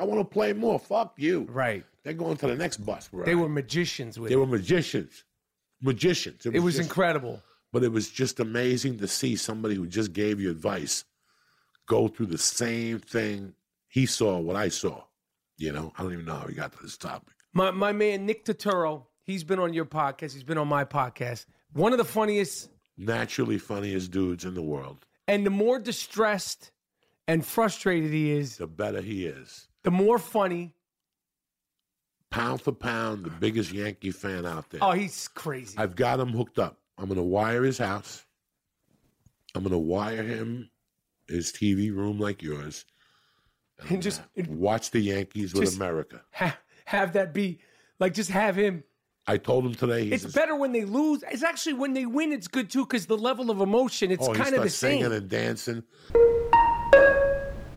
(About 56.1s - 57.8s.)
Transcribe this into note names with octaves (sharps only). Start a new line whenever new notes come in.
A#4
A#5
C#5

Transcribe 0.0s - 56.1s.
I want to play more. Fuck you. Right. They're going to the next bus. Right? They were magicians with They it. were magicians. Magicians. it was just- incredible. But it was just amazing to see somebody who just gave you advice go through the same thing he saw, what I saw. You know, I don't even know how we got to this topic. My my man Nick Turturro, he's been on your podcast. He's been on my podcast. One of the funniest Naturally funniest dudes in the world. and the more distressed and frustrated he is, The better he is. the more funny. Pound for pound, the biggest Yankee fan out there. Oh, he's crazy. I've got him hooked up. I'm going to wire his house. I'm going to wire him his TV room like yours. and just Watch the Yankees with America. ha- have that be like just have him. I told him today. He's It's better when they lose. It's actually when they win. It's good too because the level of emotion. It's oh, kind of the starts singing same. and dancing.